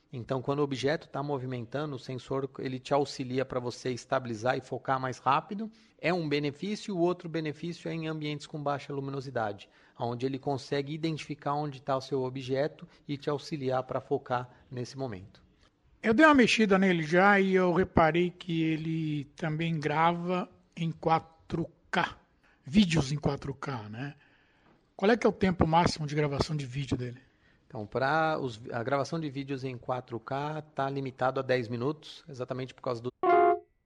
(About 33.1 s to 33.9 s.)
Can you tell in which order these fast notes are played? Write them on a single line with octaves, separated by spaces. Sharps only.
F#4 F4 F5 G#4